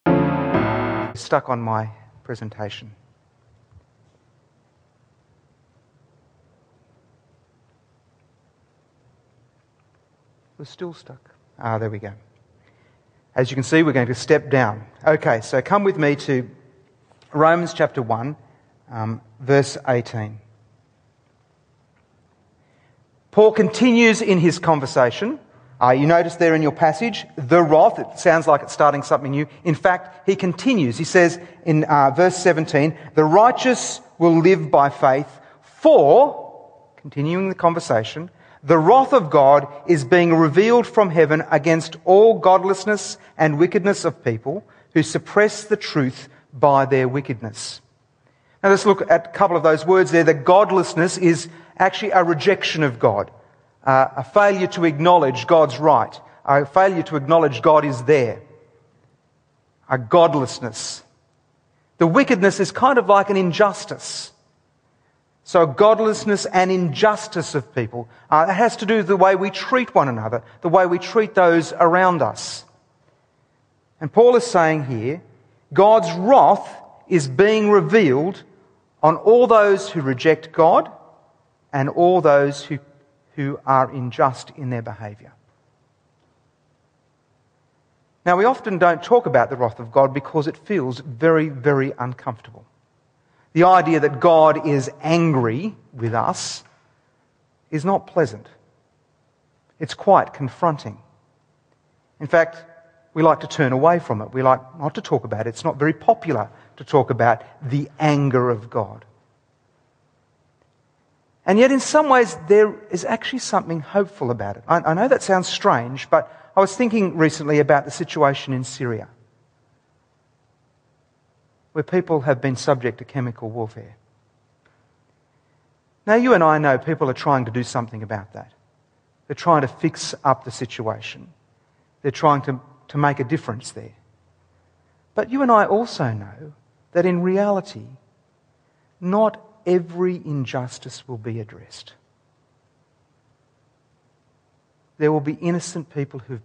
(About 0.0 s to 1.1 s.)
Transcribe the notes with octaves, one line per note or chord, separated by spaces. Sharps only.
F2 D3 F3 A3 C#4
B1 A2 F#3